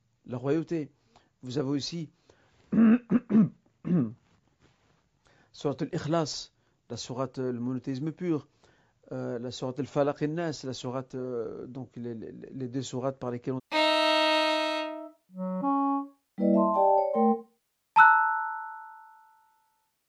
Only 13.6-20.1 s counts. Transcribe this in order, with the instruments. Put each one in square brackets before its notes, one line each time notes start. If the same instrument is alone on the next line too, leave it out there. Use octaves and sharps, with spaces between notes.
[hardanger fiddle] D#4 E5
[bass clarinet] F#3
C#4
[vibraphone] G3 A#3 E4 B4 D5 D#5
E5 A5 C6
G4 D5 D#5 G5 A5
C#5 D5
A3 A#4 G5 C6
[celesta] A5 A#5 E6 F#6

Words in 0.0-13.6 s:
la royauté. Vous avez aussi sourate al-Ikhlas, la sourate le monothéisme pur, euh, la sourate al-Falaq nas la sourate euh, donc les, deux sourates par lesquelles on